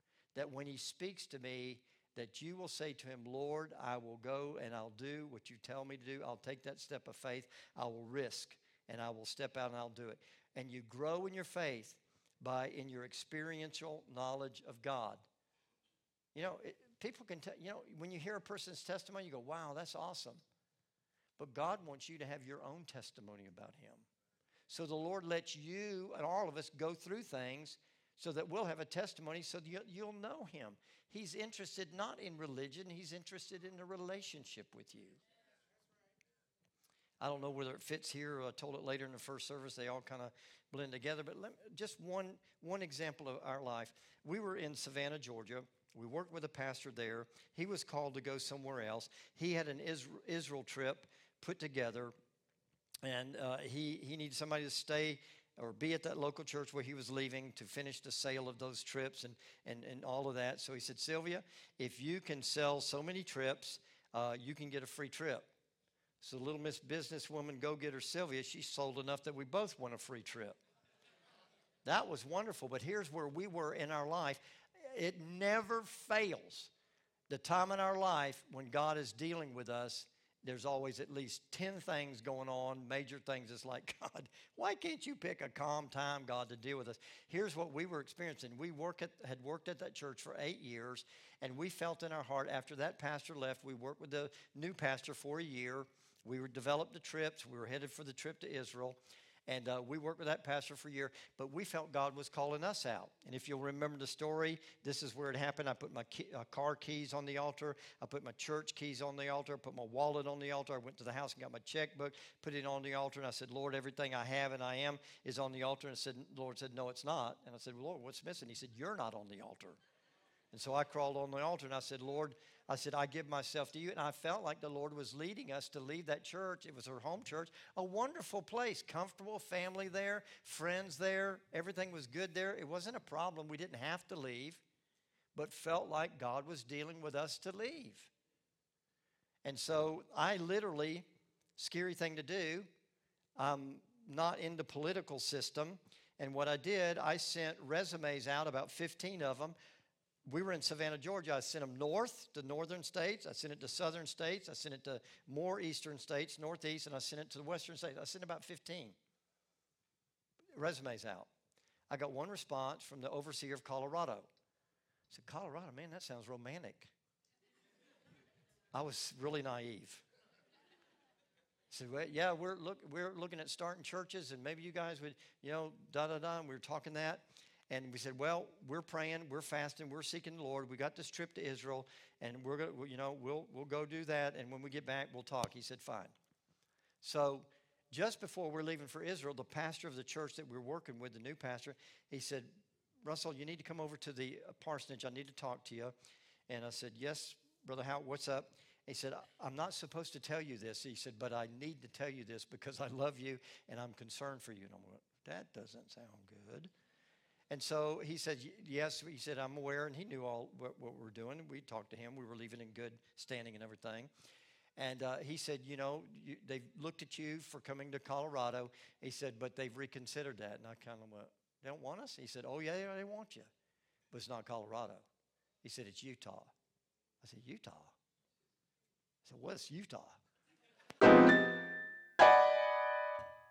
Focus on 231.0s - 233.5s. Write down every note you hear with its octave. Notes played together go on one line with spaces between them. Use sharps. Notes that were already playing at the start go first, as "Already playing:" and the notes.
F3 G#3 B3 C4 D#4 G4
A6
D5 D#5 F#5 G#5 B5 G#6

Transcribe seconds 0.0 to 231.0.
that when he speaks to me, that you will say to him, Lord, I will go and I'll do what you tell me to do. I'll take that step of faith. I will risk and I will step out and I'll do it. And you grow in your faith by in your experiential knowledge of God. You know, it, people can tell, you know, when you hear a person's testimony, you go, wow, that's awesome. But God wants you to have your own testimony about him. So the Lord lets you and all of us go through things so that we'll have a testimony so that you'll know Him. He's interested not in religion, He's interested in a relationship with you. I don't know whether it fits here. I told it later in the first service. They all kind of blend together. But let, just one, one example of our life. We were in Savannah, Georgia. We worked with a pastor there. He was called to go somewhere else. He had an Israel trip put together and uh, he, he needed somebody to stay or be at that local church where he was leaving to finish the sale of those trips and, and, and all of that. So he said, Sylvia, if you can sell so many trips, uh, you can get a free trip. So, little Miss Businesswoman go getter Sylvia, she sold enough that we both won a free trip. That was wonderful. But here's where we were in our life it never fails. The time in our life when God is dealing with us, there's always at least 10 things going on, major things. It's like, God, why can't you pick a calm time, God, to deal with us? Here's what we were experiencing. We work at, had worked at that church for eight years, and we felt in our heart after that pastor left, we worked with the new pastor for a year. We were developed the trips. We were headed for the trip to Israel. And uh, we worked with that pastor for a year, but we felt God was calling us out. And if you'll remember the story, this is where it happened. I put my key, uh, car keys on the altar. I put my church keys on the altar. I put my wallet on the altar. I went to the house and got my checkbook, put it on the altar. And I said, Lord, everything I have and I am is on the altar. And said, Lord said, No, it's not. And I said, well, Lord, what's missing? He said, You're not on the altar. And so I crawled on the altar and I said, Lord, I said, I give myself to you. And I felt like the Lord was leading us to leave that church. It was her home church, a wonderful place, comfortable family there, friends there. Everything was good there. It wasn't a problem. We didn't have to leave, but felt like God was dealing with us to leave. And so I literally, scary thing to do, I'm not in the political system. And what I did, I sent resumes out, about 15 of them, we were in Savannah, Georgia. I sent them north to northern states. I sent it to southern states. I sent it to more eastern states, northeast, and I sent it to the western states. I sent about 15 resumes out. I got one response from the overseer of Colorado. I said, Colorado, man, that sounds romantic. I was really naive. I said, well, yeah, we're, look, we're looking at starting churches, and maybe you guys would, you know, da da da. And we were talking that. And we said, well, we're praying, we're fasting, we're seeking the Lord. We got this trip to Israel, and we're to, you know, we'll, we'll go do that. And when we get back, we'll talk. He said, fine. So just before we're leaving for Israel, the pastor of the church that we're working with, the new pastor, he said, Russell, you need to come over to the parsonage. I need to talk to you. And I said, yes, Brother Howard, what's up? He said, I'm not supposed to tell you this. He said, but I need to tell you this because I love you and I'm concerned for you. And I'm like, that doesn't sound good. And so he said, Yes. He said, I'm aware. And he knew all what, what we were doing. We talked to him. We were leaving in good standing and everything. And uh, he said, You know, you, they've looked at you for coming to Colorado. He said, But they've reconsidered that. And I kind of went, They don't want us? He said, Oh, yeah, they want you. But it's not Colorado. He said, It's Utah. I said, Utah? I said, What's Utah?